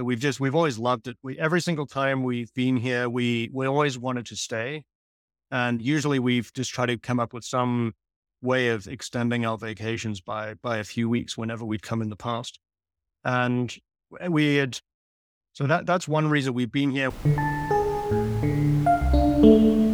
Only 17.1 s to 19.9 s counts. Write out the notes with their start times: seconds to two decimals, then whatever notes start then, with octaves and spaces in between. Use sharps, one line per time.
17.25 D3
17.38 A5
17.71 G#4
18.11 A2
18.43 D3
18.86 F5
19.01 C2
19.14 D4
19.43 A3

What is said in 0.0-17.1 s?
and we've just we've always loved it. We every single time we've been here, we we always wanted to stay, and usually we've just tried to come up with some way of extending our vacations by by a few weeks whenever we'd come in the past, and we had so that that's one reason we've been here.